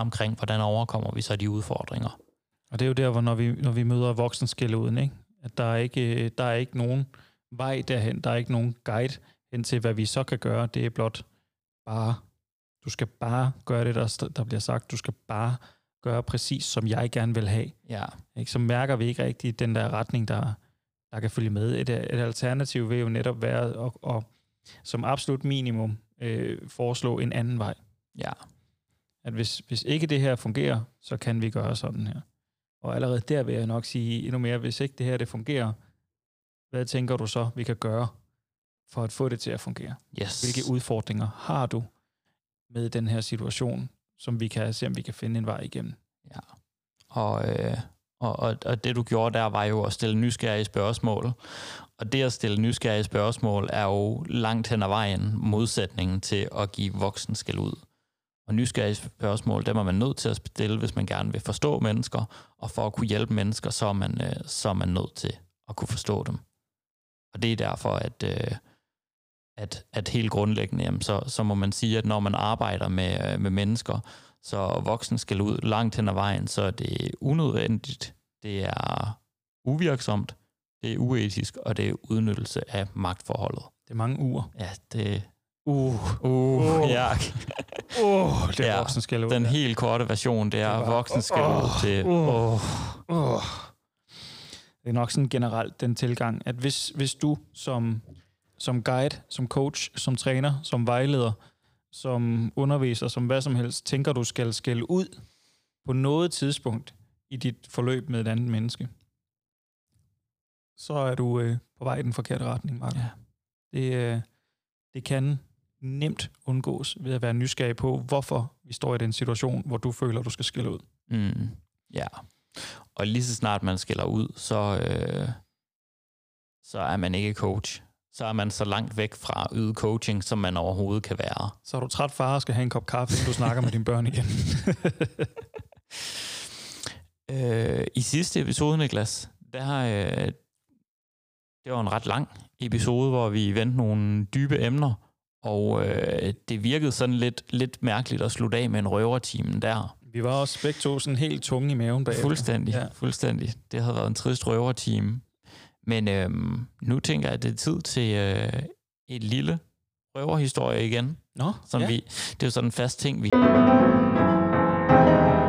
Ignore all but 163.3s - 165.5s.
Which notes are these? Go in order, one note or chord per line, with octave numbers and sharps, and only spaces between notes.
B3
A1 G2 F#3 A3
B3
C4
A1 G2 F#3
F#1 F#2 E3 E4
F#1 F#2 E3
E1 E2 C3 D#3 G3 C4
D#4
C3 D#3 G3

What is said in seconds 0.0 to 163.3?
omkring, hvordan overkommer vi så de udfordringer. Og det er jo der, hvor når vi, når vi møder voksenskælduden, ikke? at der er ikke, der er ikke nogen vej derhen, der er ikke nogen guide hen til, hvad vi så kan gøre. Det er blot bare du skal bare gøre det, der, der bliver sagt. Du skal bare gøre præcis, som jeg gerne vil have. Ja. Ikke? Så mærker vi ikke rigtig den der retning, der, der kan følge med. Et, et alternativ vil jo netop være at, at som absolut minimum øh, foreslå en anden vej. Ja. At hvis, hvis ikke det her fungerer, så kan vi gøre sådan her. Og allerede der vil jeg nok sige endnu mere, hvis ikke det her det fungerer, hvad tænker du så, vi kan gøre for at få det til at fungere? Yes. Hvilke udfordringer har du? Med den her situation, som vi kan se, om vi kan finde en vej igennem. Ja. Og, øh, og, og, og det du gjorde der, var jo at stille nysgerrige spørgsmål. Og det at stille nysgerrige spørgsmål er jo langt hen ad vejen modsætningen til at give voksen skal ud. Og nysgerrige spørgsmål, dem er man nødt til at stille, hvis man gerne vil forstå mennesker. Og for at kunne hjælpe mennesker, så er man, øh, så er man nødt til at kunne forstå dem. Og det er derfor, at, øh, at, at helt grundlæggende, jamen, så, så må man sige, at når man arbejder med, øh, med mennesker, så voksen skal ud langt hen ad vejen, så er det unødvendigt, det er uvirksomt, det er uetisk, og det er udnyttelse af magtforholdet. Det er mange uger. Ja, det... Uh, Uh, Uh. ja. uh, det er Ja, voksen skal ud. Den helt korte version, det er, Det at var- voksen skal Åh, ud til... åh. Åh, Uh. Det er nok sådan generelt den tilgang, at hvis, hvis du som, som guide, som coach, som træner, som vejleder, som underviser, som hvad som helst, tænker du skal skælde ud på noget tidspunkt i dit forløb med et andet menneske, så er du øh, på vej i den forkerte retning, Mark. Ja. Det, øh, det kan nemt undgås ved at være nysgerrig på, hvorfor vi står i den situation, hvor du føler, du skal skille ud. Mm, ja. Og lige så snart man skiller ud, så, øh, så er man ikke coach. Så er man så langt væk fra yde coaching, som man overhovedet kan være. Så er du træt far og skal have en kop kaffe, inden du snakker med dine børn igen. Øh, I sidste episode, Niklas, der, øh, det var en ret lang episode, hvor vi vendte nogle dybe emner, og øh, det virkede sådan lidt, lidt mærkeligt at slutte af med en røverteam der. Vi var også begge to sådan helt tunge i maven bagefter. Fuldstændig, Ja. fuldstændig. Det havde været en trist røverteam. Men øhm, nu tænker jeg, at det er tid til øh, et lille røverhistorie igen. Nå, Som ja. vi, det er jo sådan en fast ting, vi